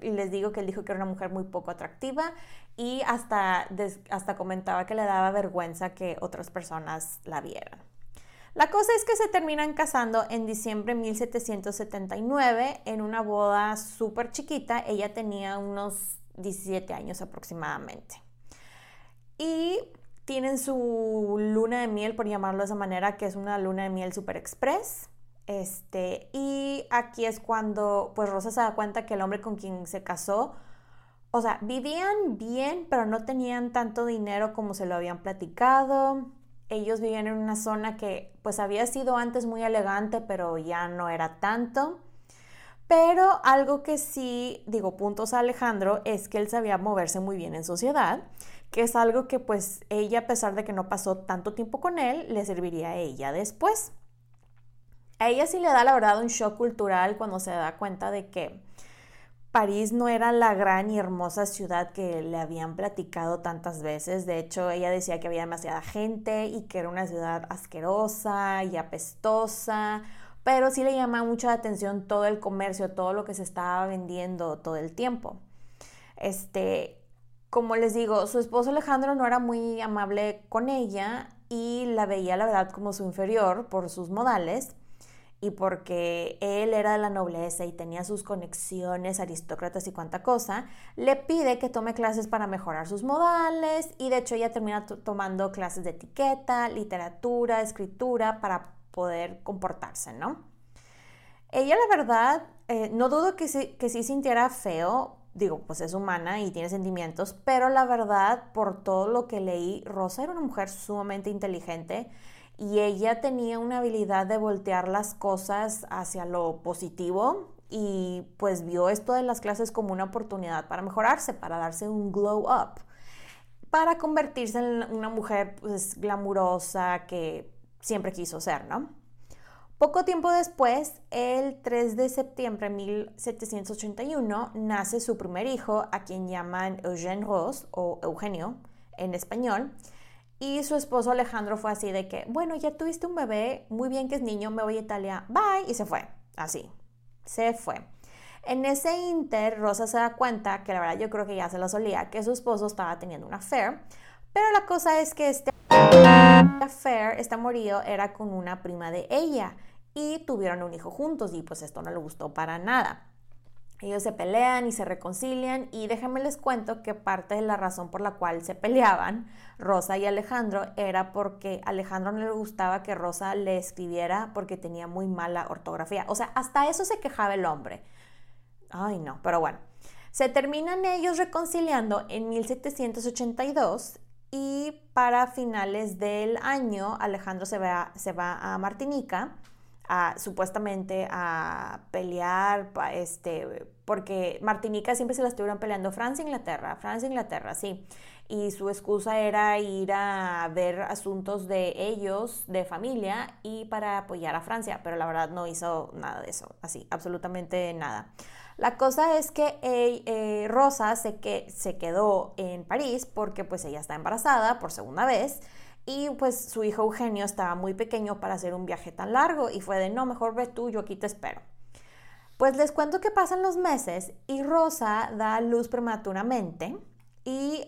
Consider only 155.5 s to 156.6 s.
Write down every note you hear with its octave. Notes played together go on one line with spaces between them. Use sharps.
D2 D#3 G#3 A#3 C5 D#5 A#5
F2 E4 C5
B3 C#4 C5 A#5